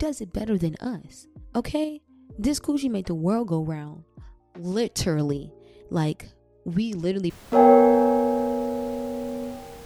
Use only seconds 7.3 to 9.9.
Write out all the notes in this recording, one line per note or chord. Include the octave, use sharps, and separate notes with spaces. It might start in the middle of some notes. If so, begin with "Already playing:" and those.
B3 A#4 C#5 G5 G#5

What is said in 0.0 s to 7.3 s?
does it better than us? Okay? This coochie made the world go round. Literally. Like, we literally